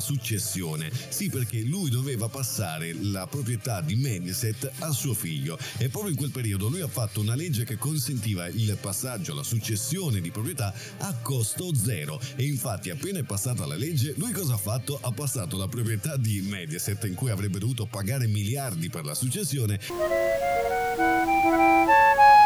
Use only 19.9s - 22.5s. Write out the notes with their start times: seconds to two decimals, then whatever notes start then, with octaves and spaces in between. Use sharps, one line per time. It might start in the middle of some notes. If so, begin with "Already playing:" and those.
Already playing: F4
19.99 D#5
20.09 C#5 E5
20.39 F5
20.54 A#4
20.64 F5
20.69 F#5
20.98 E4 F#5
21.28 G5
21.42 E4
21.52 F#5
21.58 G5
21.87 C#5 A5
22.17 G#5